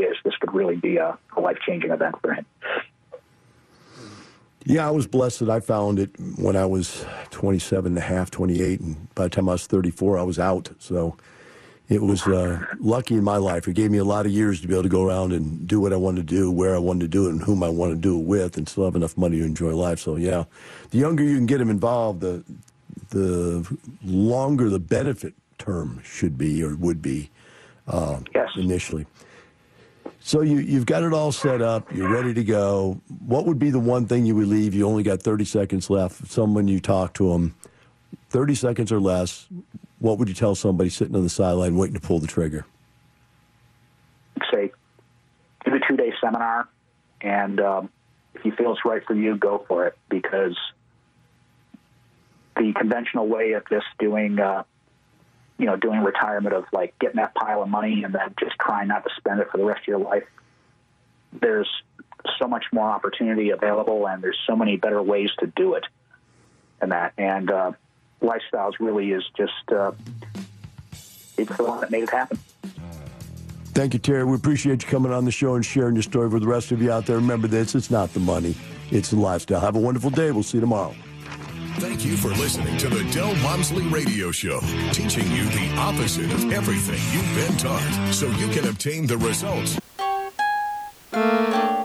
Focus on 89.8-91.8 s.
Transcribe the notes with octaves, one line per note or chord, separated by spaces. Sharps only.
G4 C#5
G#5
A3 A#3 F5
D4 G4 C#5